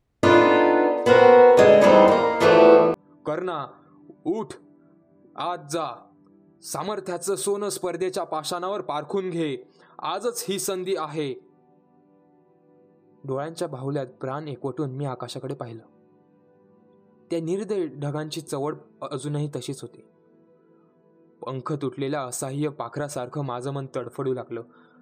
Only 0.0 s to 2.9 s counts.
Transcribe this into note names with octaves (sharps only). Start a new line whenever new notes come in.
B3 D4 D#4 F4 A4 B4
B3 C4 F#4 A#4
D3 G#3
E2 G3 G#3 B3 C4 D#4
A#3 A#4
E2 E3 F3 A3 F#4 G4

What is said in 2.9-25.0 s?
कर्णा उठ. आज जा. सामर्थ्याचं सोनं स्पर्धेच्या पाषाणावर पारखून घे. आजच ही संधी आहे. डोळ्यांच्या बाहुल्यात प्राण एकवटून मी आकाशाकडे पाहिलं. त्या निर्दय ढगांची चवड अजूनही तशीच होती. पंख तुटलेल्या असह्य पाखरासारखं माझं मन तडफडू लागलं.